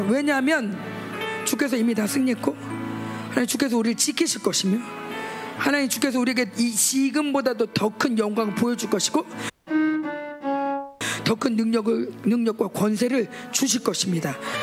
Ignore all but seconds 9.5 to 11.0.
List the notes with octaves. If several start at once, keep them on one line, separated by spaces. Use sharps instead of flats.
D#4
D4
C#4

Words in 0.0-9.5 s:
왜냐하면 주께서 이미 다 승리했고 하나님 주께서 우리를 지키실 것이며 하나님 주께서 우리에게 이 지금보다도 더 큰 영광을 보여줄 것이고